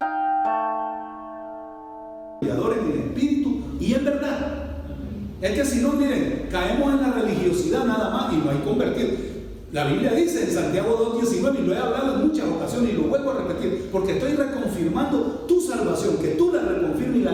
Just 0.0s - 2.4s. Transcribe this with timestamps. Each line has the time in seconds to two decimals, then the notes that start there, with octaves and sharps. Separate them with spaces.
0.01 D#4 F5 G5
0.45 A3 A5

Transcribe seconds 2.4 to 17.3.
le adoren en espíritu y en verdad. Es que si no, miren, caemos en la religiosidad nada más y no hay convertido. La Biblia dice en Santiago 2.19, y lo he hablado en muchas ocasiones y lo vuelvo a repetir, porque estoy reconfirmando tu salvación, que tú la reconfirmes y la